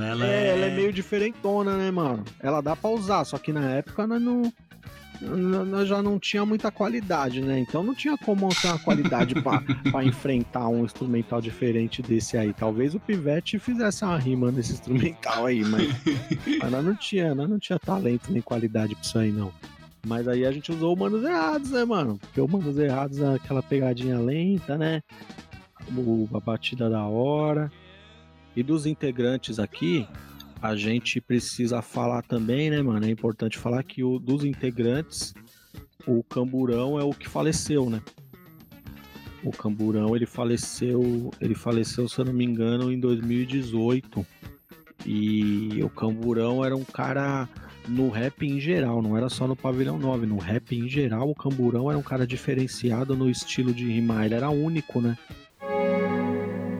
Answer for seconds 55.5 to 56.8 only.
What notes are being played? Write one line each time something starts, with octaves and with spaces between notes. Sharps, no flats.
G#2 F#3 B3 G#4 C#5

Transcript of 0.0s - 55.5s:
Ela É, é. ela é meio diferentona, né, mano? Ela dá pra usar, só que na época nós não. Nós já não tinha muita qualidade, né? Então não tinha como ter uma qualidade pra enfrentar um instrumental diferente desse aí. Talvez o Pivete fizesse uma rima nesse instrumental aí, mas, mas nós não tinha, nós não tinha talento nem qualidade pra isso aí, não. Mas aí a gente usou o Manos Errados, né, mano? Porque o Manos Errados é aquela pegadinha lenta, né? O, a batida da hora. E dos integrantes aqui, a gente precisa falar também, né, mano? É importante falar que o dos integrantes, o Camburão é o que faleceu, né? O Camburão, ele faleceu, ele faleceu, se eu não me engano, em 2018. E o Camburão era um cara no rap em geral, não era só no Pavilhão 9, no rap em geral, o Camburão era um cara diferenciado no estilo de rimar, ele era único, né?